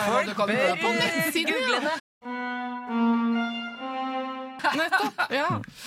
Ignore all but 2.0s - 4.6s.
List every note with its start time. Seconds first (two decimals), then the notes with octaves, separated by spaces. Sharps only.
2.24 B3
2.88 A#3
3.33 F5
3.78 C4